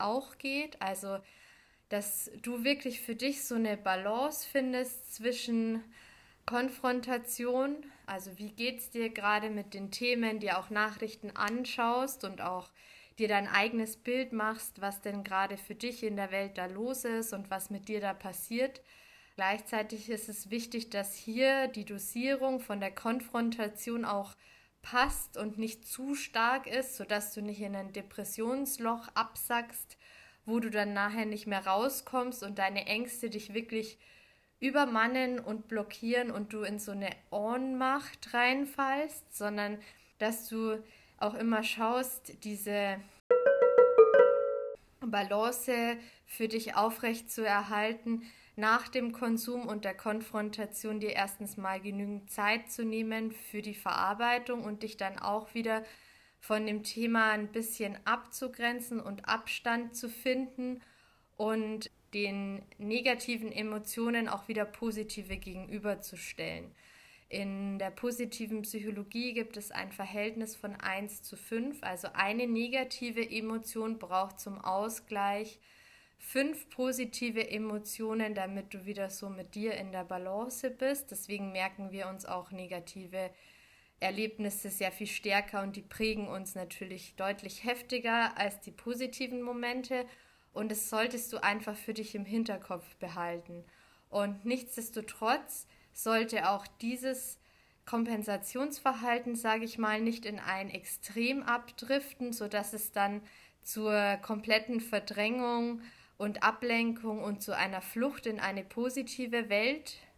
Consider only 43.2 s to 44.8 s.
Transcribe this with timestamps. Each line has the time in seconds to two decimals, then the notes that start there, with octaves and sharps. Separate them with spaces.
43.31 B4
43.46 C#5
43.62 B4
43.78 B4
43.98 A4
44.14 C#5
44.19 B4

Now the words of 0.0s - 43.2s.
auch geht. Also, dass du wirklich für dich so eine Balance findest zwischen Konfrontation, also wie geht es dir gerade mit den Themen, dir auch Nachrichten anschaust und auch dir dein eigenes Bild machst, was denn gerade für dich in der Welt da los ist und was mit dir da passiert Gleichzeitig ist es wichtig, dass hier die Dosierung von der Konfrontation auch passt und nicht zu stark ist, sodass du nicht in ein Depressionsloch absackst, wo du dann nachher nicht mehr rauskommst und deine Ängste dich wirklich übermannen und blockieren und du in so eine Ohnmacht reinfallst, sondern dass du auch immer schaust, diese